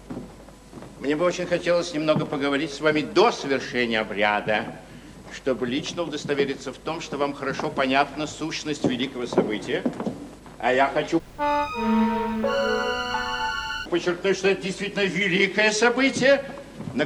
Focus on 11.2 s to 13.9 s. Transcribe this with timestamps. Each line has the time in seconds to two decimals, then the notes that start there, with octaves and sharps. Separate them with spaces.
11.39 D4 D#6
11.75 A3 A#4
12.43 B3 A4 B4 C#5 F6 F#6
13.10 A5 C#6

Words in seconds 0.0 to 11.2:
Мне бы очень хотелось немного поговорить с вами до совершения обряда, чтобы лично удостовериться в том, что вам хорошо понятна сущность великого события. А я хочу